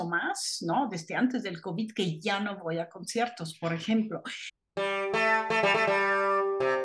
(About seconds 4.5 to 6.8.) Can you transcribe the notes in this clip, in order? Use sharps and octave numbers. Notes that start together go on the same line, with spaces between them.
G3
A3
A3
G3
A3
G3
C3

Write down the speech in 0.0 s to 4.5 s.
o más, ¿no? Desde antes del COVID que ya no voy a conciertos, por ejemplo.